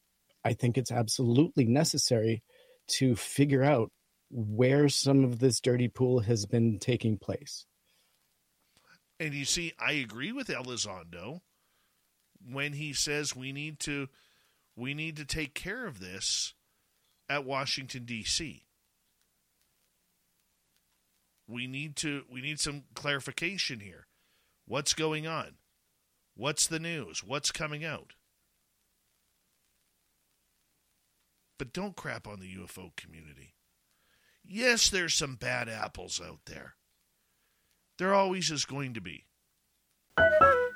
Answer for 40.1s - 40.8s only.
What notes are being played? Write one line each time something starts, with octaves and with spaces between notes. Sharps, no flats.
E5 F#6
D#5
C#5 E6
B4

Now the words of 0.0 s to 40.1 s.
I think it's absolutely necessary to figure out where some of this dirty pool has been taking place. And you see, I agree with Elizondo when he says we need to we need to take care of this at Washington D.C. We need to we need some clarification here. What's going on? What's the news? What's coming out? But don't crap on the UFO community. Yes, there's some bad apples out there. There always is going to be.